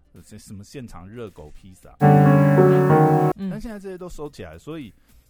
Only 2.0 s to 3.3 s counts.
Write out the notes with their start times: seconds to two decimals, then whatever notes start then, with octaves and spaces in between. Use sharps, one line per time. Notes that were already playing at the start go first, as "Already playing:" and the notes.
Already playing: D3 G3 C#4
2.26 C#4
2.58 F#3
2.90 D#3